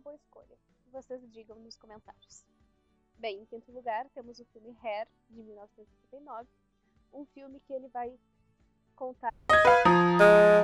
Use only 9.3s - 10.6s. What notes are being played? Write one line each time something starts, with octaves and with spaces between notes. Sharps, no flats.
D#5 G#6
B4 F5
F3 A#5 D#6
G#3